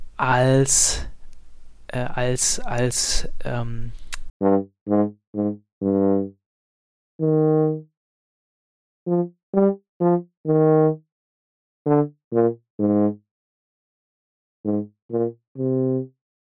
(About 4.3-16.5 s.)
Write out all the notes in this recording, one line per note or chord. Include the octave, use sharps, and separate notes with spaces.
G2
G#2
G#2
G2
D#3
F3
G3
F3
D#3
D3
A#2
G#2
G#2
A#2
C3